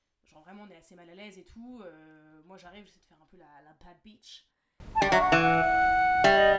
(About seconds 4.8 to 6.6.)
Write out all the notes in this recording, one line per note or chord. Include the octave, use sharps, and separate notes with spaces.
A5
G3 G5
F#3 E5
F#5
E3
F#5
G3 E5
D#5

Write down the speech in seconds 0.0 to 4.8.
genre vraiment on est assez mal à l'aise et tout. euh, moi j'arrive, j'essaie de faire un peu la, la bad bitch.